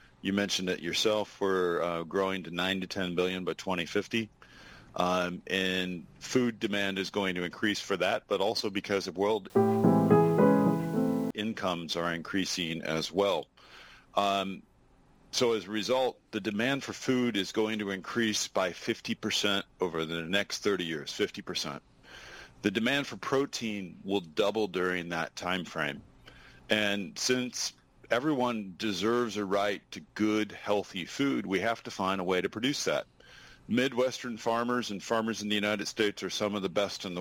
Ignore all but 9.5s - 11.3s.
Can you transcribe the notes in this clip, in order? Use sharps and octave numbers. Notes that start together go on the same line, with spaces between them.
A2 G4
E3 G#3 C4
E3 G#4
G#3 C#4 B4
E3
A3 C4